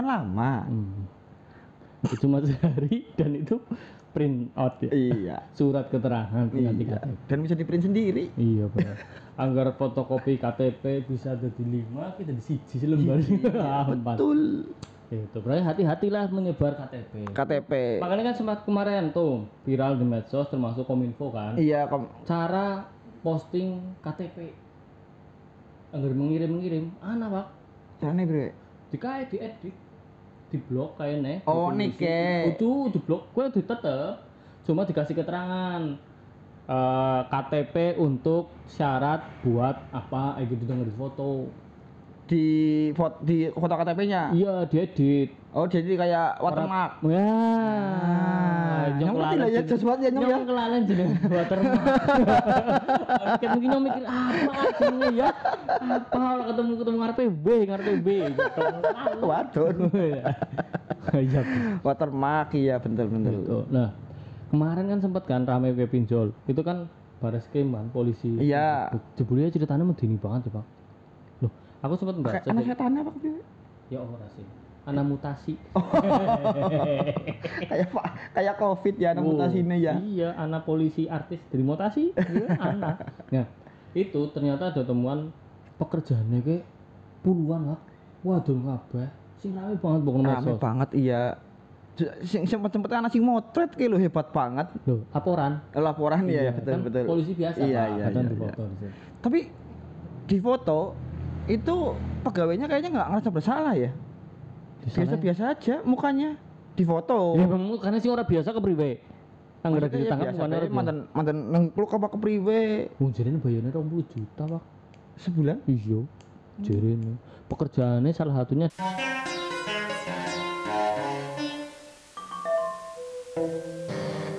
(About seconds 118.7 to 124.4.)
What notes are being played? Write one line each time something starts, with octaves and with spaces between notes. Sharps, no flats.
F#3
C4
F4
B4
G#3
C#5
F2
F4
G#2
C#3
D4
D6
C#6
E5
C6
B4
E3 C5
G2 D3 D#3